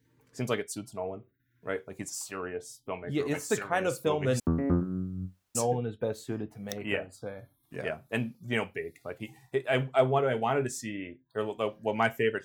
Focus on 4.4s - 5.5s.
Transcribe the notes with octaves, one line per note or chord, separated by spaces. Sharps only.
E2
C#3
F2
F#2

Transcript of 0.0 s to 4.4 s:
seems like it suits Nolan, right? Like he's a serious filmmaker. Yeah, it's the kind of serious film that.